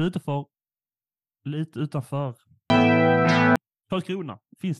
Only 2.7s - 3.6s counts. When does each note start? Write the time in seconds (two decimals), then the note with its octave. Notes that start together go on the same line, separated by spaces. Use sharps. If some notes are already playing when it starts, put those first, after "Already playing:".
Already playing: A2 E3 B3 E5 G5
3.24 A2 E3 B3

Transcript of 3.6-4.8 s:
Karlskrona finns